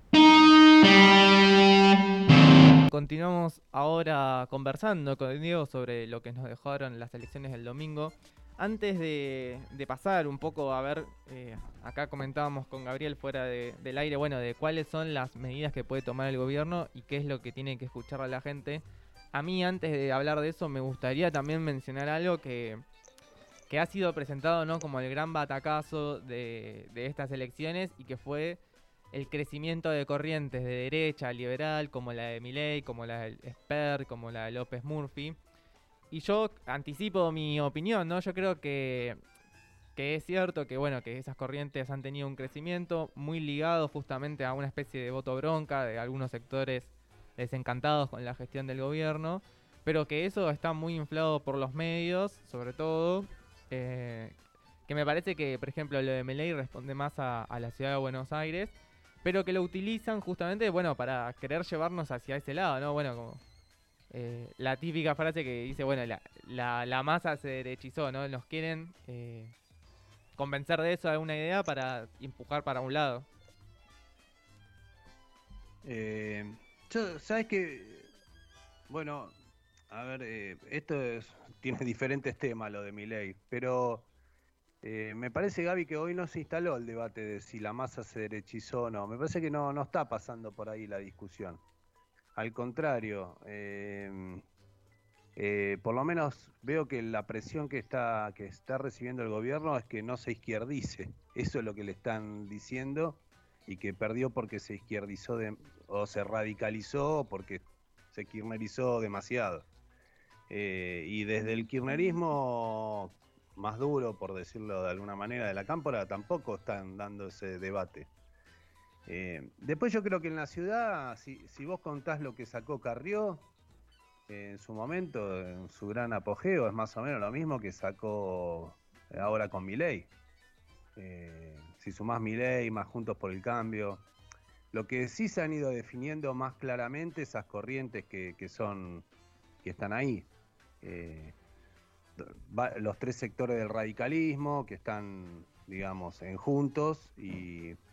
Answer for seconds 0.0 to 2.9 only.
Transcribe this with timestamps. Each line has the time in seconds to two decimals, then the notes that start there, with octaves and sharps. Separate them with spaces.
0.15 D#4
0.83 G3
2.28 D#2 C4